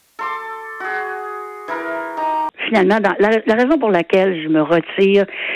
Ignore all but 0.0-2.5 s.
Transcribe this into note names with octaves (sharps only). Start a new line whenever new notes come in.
A4 C6 D6
F#4 G#4
E3 E4 A#4
D#4 G4 A#5